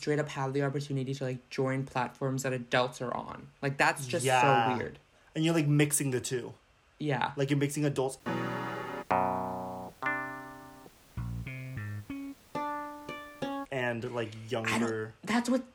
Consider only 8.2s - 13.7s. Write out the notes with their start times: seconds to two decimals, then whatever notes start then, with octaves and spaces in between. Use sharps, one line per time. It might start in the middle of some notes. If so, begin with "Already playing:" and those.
8.26 B2 E3 F#3 G3 C#4 G#4
9.11 F#2 B2
10.03 C3 D4
11.17 A#1
11.46 C3
11.77 G#2
12.10 C#4
12.55 D4
13.09 D5
13.42 C#4